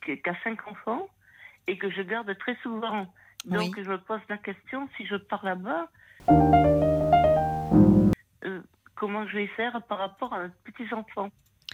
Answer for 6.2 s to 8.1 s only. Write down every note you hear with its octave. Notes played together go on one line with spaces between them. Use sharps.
D#2 D#3 A#3 D4 F5
G5
F5
D5
D#5
D#5
F5
D#5
G5
A#1 G#2 D#3 G3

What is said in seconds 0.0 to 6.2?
cinq enfants et que je garde très souvent. Donc, je me pose la question, si je pars là-bas,